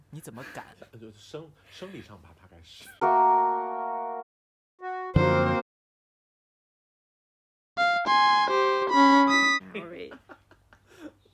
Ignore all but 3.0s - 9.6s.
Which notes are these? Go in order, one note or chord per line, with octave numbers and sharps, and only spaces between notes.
A3 A#3 F#4 A#4
F#4
F#2 D3 F3 A#3 C4 F#4 A#4 C5
F5
G#5 C6
G4 C5
C#4 B5
D#6 B6